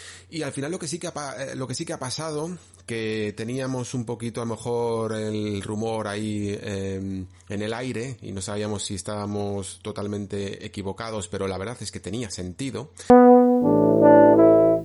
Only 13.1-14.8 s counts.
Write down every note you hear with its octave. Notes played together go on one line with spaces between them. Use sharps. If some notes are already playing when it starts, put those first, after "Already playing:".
Already playing: B3
A1 A2 E3 D4
D4
E4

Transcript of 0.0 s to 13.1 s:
Y al final lo que sí que ha, eh, lo que sí que ha pasado, que teníamos un poquito a lo mejor el rumor ahí em, en el aire y no sabíamos si estábamos totalmente equivocados, pero la verdad es que tenía sentido,